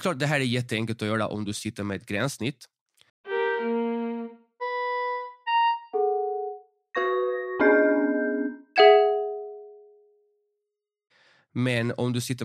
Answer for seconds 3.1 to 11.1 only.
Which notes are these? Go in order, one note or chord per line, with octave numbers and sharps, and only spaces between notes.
G4 A#4
A#3
B4
A#5
G#4 A4 F#5
F#4 B4 C#6 A#6
B3 C#4 D4 G#4 D#5 G6
G#4 E5 F#5 G#6 E7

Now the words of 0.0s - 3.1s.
är klart, det här är jätteenkelt att göra om du sitter med ett gränssnitt.